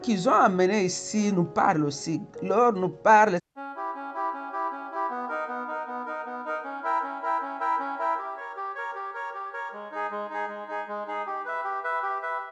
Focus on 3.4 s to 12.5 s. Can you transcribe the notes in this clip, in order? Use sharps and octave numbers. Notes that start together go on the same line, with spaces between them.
C#4
E4 G4
C#4
E4 G4
C#4
E4 G4
C#4
E4 G4
B3
D#4 A#4
B3
D#4 A#4
B3
D#4 A#4
B3
D#4 A#4
C#4
E4 A#4 E5 G5
C#4
E4 A#4 E5 G5
C#4
E4 A#4 E5 G5
C#4
E4 A#4 E5 G5
G4
A#4 C#5
G4
A#4 C#5
G4
A#4 C#5
G4
A#4 C#5
G#3
D#4 G#4
G#3
D#4 G#4
G#3
D#4 G#4
G#3
D#4 G#4
G4
B4 E5
G4
B4 E5
G4
B4 E5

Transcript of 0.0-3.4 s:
qu'ils ont amenés ici nous parlent aussi. L'or nous parle